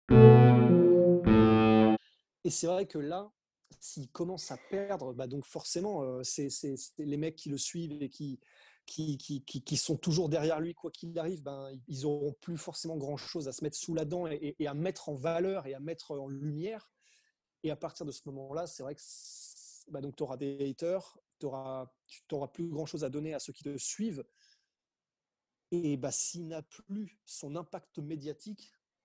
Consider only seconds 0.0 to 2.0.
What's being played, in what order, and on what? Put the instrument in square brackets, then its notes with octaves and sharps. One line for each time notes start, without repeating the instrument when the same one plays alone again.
[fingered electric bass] B2 [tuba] A3
[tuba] F3
[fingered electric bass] A2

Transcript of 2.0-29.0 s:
Et c'est vrai que là, s'il commence à perdre, bah donc forcément, euh, c'est les mecs qui le suivent et qui, qui, qui, sont toujours derrière lui, quoi qu'il arrive, ben, ils n'auront plus forcément grand-chose à se mettre sous la dent et, à mettre en valeur et à mettre en lumière. Et à partir de ce moment-là, c'est vrai que bah tu auras des haters, tu n'auras plus grand-chose à donner à ceux qui te suivent. Et bah, s'il n'a plus son impact médiatique,